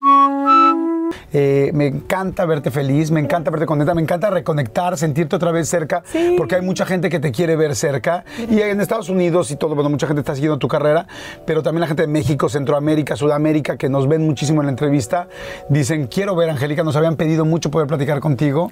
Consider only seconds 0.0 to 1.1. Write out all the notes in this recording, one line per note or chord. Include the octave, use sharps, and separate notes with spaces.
C#4 C#6
E4 E6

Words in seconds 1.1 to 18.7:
Eh, me encanta verte feliz, me encanta verte contenta, me encanta reconectar, sentirte otra vez cerca, Sí. porque hay mucha gente que te quiere ver cerca. Y en Estados Unidos y todo, bueno, mucha gente está siguiendo tu carrera, pero también la gente de México, Centroamérica, Sudamérica, que nos ven muchísimo en la entrevista, dicen, quiero ver Angélica, nos habían pedido mucho poder platicar contigo.